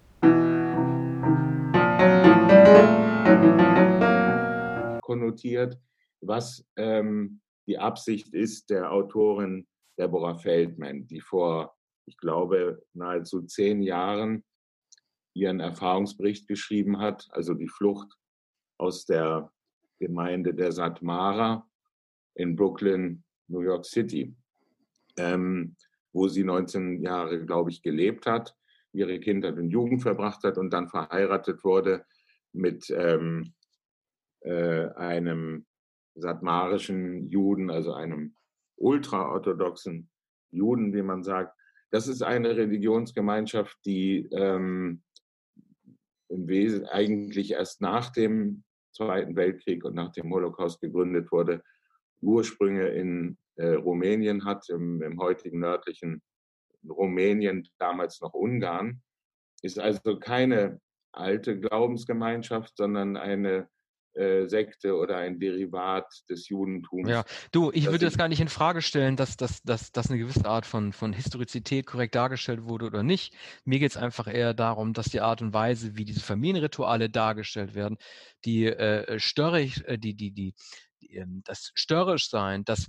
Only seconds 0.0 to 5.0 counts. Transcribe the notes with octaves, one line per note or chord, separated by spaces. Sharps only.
B2 E3
C3 E3
C3 D#3
A#2 F3
F#3
A2 E3 F3
G3
G#3
A#2 A3
A2 E3 F#3
E3
F3
A2 E3 F#3
A#3
B2
A#2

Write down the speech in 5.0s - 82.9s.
konnotiert, was ähm, die Absicht ist der Autorin Deborah Feldman, die vor ich glaube, nahezu zehn Jahren ihren Erfahrungsbericht geschrieben hat, also die Flucht aus der Gemeinde der Satmara in Brooklyn, New York City, ähm, wo sie 19 Jahre, glaube ich, gelebt hat, ihre Kindheit und Jugend verbracht hat und dann verheiratet wurde mit ähm, äh, einem satmarischen Juden, also einem ultraorthodoxen Juden, wie man sagt, das ist eine Religionsgemeinschaft, die ähm, im Wesen eigentlich erst nach dem Zweiten Weltkrieg und nach dem Holocaust gegründet wurde, Ursprünge in äh, Rumänien hat, im, im heutigen nördlichen Rumänien, damals noch Ungarn, ist also keine alte Glaubensgemeinschaft, sondern eine äh, Sekte oder ein Derivat des Judentums. Ja, du, ich würde das gar nicht in Frage stellen, dass, dass, dass, dass eine gewisse Art von, von Historizität korrekt dargestellt wurde oder nicht. Mir geht es einfach eher darum, dass die Art und Weise, wie diese Familienrituale dargestellt werden, die äh, störrig, äh, die, die, die, das störrisch sein, dass